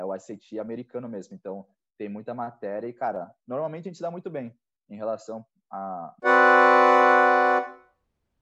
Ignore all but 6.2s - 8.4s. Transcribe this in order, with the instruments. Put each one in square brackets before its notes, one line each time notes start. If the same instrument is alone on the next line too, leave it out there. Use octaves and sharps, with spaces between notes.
[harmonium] C4 F#4 B4 D5 F#5